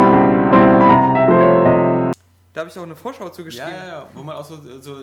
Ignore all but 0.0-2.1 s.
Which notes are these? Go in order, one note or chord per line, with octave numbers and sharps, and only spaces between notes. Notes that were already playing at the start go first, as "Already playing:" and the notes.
Already playing: C#2 B2 G3 C4 E4 B5
C#2
B2 G3 C4 E4
B5
C3 A#5
E5
F3 A3 C5
C#5
C3 D#5